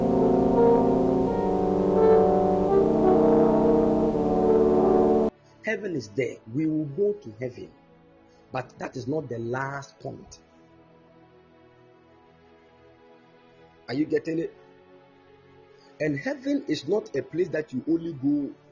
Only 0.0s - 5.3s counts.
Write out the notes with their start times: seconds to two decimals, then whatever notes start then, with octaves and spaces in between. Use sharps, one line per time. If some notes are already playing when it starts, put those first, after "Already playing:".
Already playing: D2 C3 F#3 A#3
0.20 A4
0.55 A#4
1.26 G2 D3 F#3 A#4
1.97 A4
2.68 F#2 D#3 A3 G4
3.04 F#4
3.40 D#4
4.10 F#2 D3 F#3 A3
4.47 A4
4.81 G4